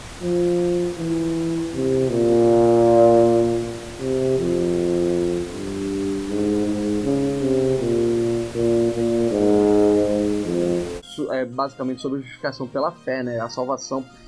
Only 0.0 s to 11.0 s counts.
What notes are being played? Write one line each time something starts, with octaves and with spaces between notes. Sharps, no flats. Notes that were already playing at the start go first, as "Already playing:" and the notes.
F3
E3
C3
A#2
C3
F2
G2
G#2
G#2
C#3
C3
A#2
A#2
A#2
G#2
G#2
F2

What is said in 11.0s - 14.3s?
é, basicamente sobre a justificação pela fé, né? A salvação